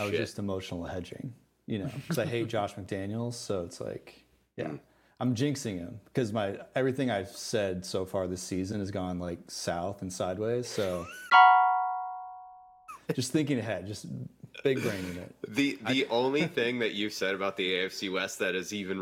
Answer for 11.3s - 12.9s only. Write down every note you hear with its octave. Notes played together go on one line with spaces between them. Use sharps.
F#5 A#5 B5 C#6 F6 B6